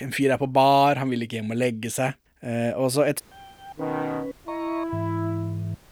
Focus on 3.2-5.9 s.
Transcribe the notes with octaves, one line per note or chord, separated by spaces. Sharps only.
G5
B2 D#3 C#4 B4
E4 D#5 A#5 C#6
G#2 E3